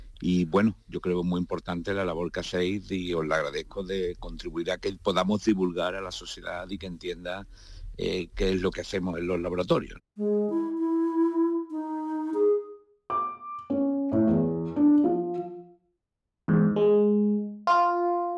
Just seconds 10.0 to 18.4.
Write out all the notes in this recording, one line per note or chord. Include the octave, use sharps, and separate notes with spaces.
G#3
E4
E4
D#4
G#4
D6
C#4
A2
E2
D4
F3
E2 G#2
G#3
F4